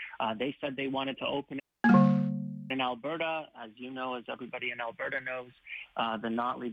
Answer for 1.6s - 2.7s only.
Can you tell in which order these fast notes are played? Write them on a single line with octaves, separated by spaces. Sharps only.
A#3 G3 D3